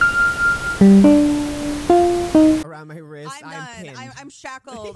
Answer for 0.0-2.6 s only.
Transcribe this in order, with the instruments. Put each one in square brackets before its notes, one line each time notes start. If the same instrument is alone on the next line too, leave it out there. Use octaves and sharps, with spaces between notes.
[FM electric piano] F6
G3
D4
F4
D#4